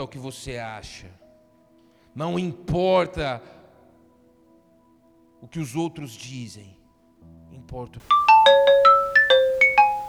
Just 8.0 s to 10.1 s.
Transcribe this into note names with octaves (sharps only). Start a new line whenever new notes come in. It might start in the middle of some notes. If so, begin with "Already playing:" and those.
D6
A5
C#5
C#5
E6
A6
C5
C#7
G#5